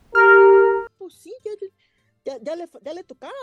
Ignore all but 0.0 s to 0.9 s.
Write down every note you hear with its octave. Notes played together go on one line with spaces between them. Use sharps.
G4 A#4 F6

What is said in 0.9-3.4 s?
pues sí, ya, ya, le, ya le tocaba,